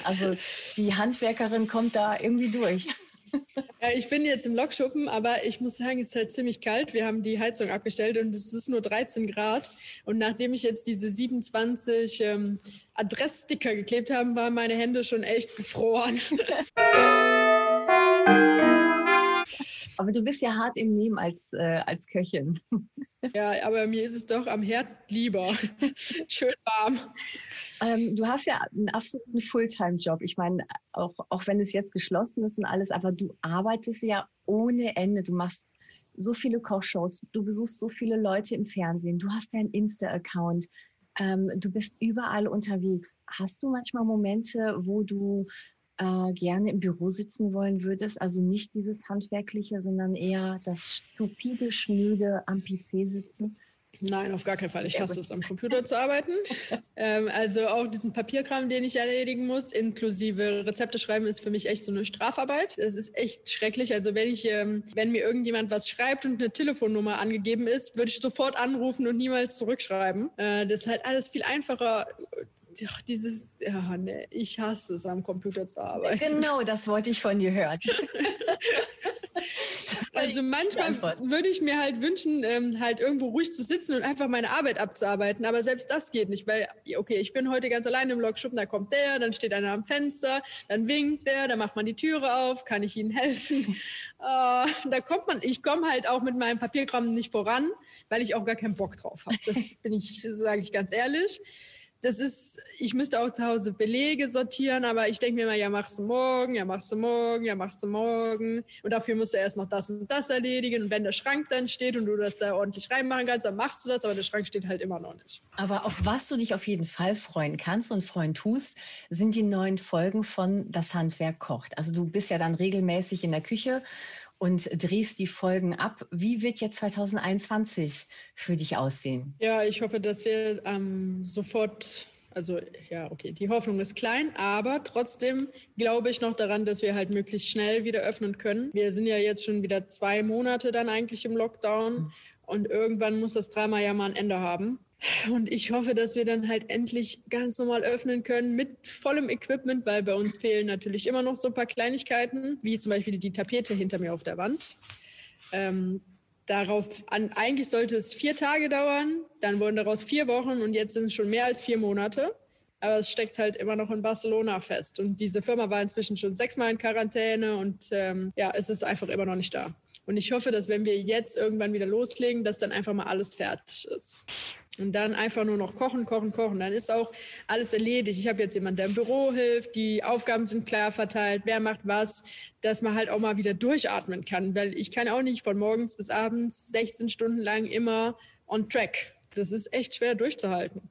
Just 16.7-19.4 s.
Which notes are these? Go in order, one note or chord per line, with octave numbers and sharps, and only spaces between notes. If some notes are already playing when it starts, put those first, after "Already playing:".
G#4 A#4 E5 F5
B3 G4 A4 B4 C#5 D#6
F4 F#4
G3 D#4 G#4 A#4 F#5 G5 G6
B3 E4 D#5
F4 G4